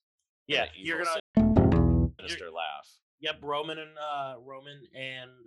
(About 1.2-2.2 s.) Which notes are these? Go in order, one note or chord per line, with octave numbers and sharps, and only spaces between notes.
E1 A3
D#1 F2 G#2 C3
B1 E2